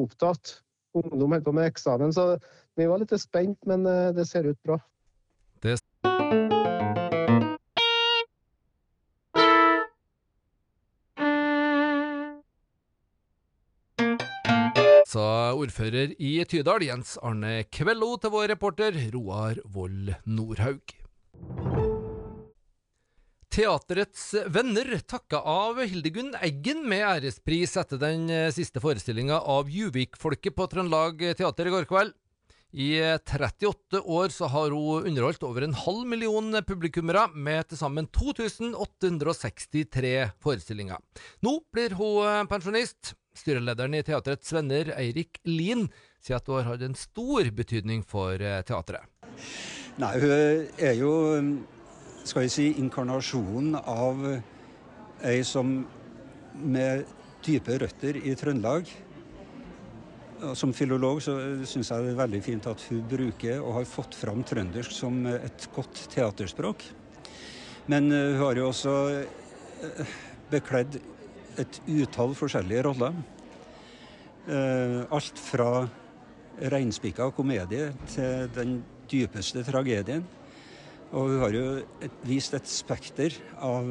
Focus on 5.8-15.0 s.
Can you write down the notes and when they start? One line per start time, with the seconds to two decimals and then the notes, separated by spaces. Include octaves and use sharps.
6.04 F#4
6.19 D4
6.31 A3
6.51 G#4
6.65 F3
6.80 G#2
6.96 F3
7.12 E3
7.28 A#2
7.41 D#4
7.78 A#4
9.36 E4 A4 A#4
11.19 D4
13.99 A#3
14.20 G5
14.45 A2 A#3
14.76 D4 F4 G#4 D5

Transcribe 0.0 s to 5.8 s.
opptatt. Ungdom holder på med eksamen, så vi var litt spent, men øh, det ser ut bra. Det